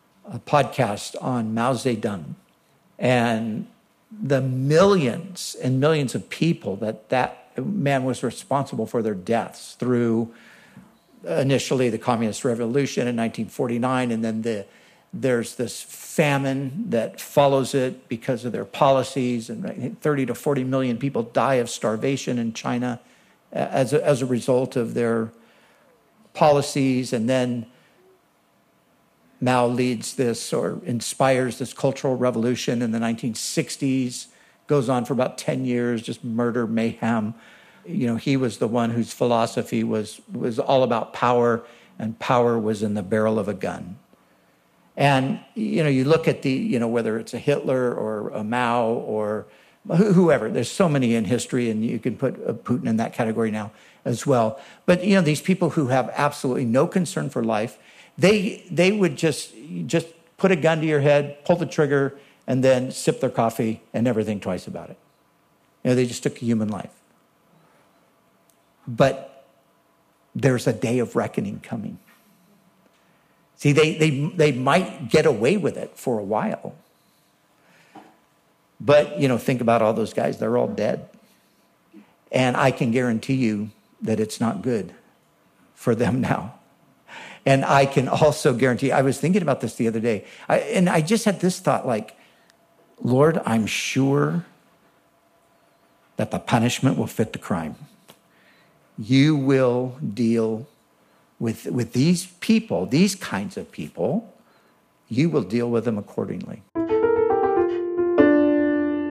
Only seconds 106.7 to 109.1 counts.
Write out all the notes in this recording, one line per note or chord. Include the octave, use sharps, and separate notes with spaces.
E4
A4
A#4
A4
G4
G4
F4
F4
D4